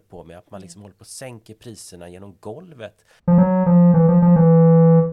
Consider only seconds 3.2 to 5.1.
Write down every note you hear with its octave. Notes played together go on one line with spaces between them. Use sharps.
F3
F#3
F3
E3
F3
F3
E3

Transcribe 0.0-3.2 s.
på med, att man liksom håller på och sänker priserna genom golvet.